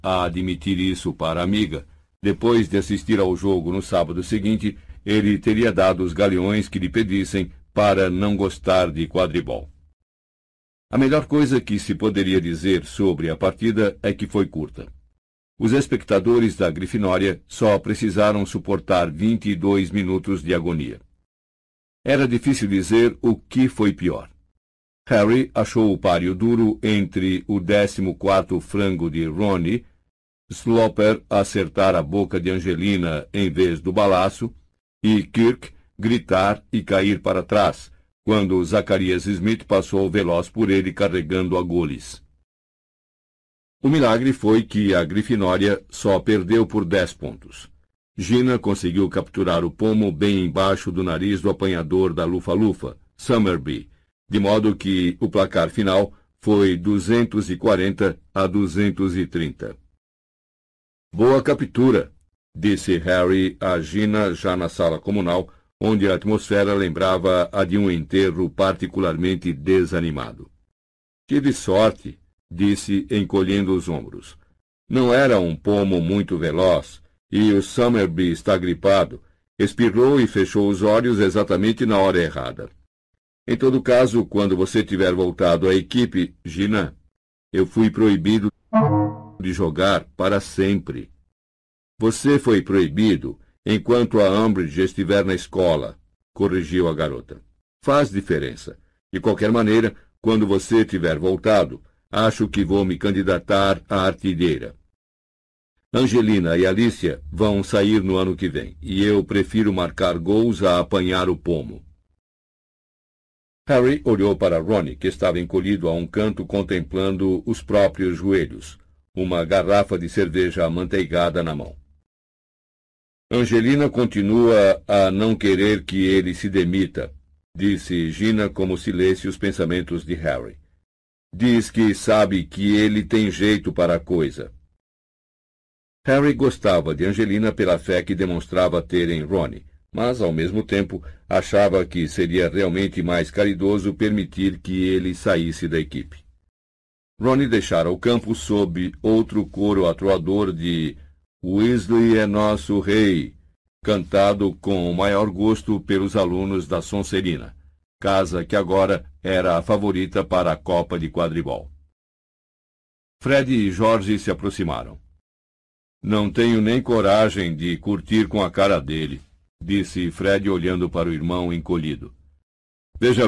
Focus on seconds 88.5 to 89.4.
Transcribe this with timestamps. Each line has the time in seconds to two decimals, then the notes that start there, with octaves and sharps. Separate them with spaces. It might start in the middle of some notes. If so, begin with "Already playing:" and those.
88.74 A3
88.80 D3
88.86 G#2